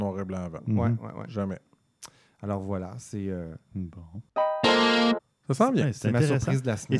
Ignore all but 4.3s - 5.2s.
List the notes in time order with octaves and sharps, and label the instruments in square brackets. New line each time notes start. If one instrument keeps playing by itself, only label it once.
[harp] D#5 G5 B5
[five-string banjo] F3 G#3 [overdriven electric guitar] A#3 [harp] A4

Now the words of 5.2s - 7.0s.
Ça sent bien. Ouais, c'est ma surprise de la Et semaine.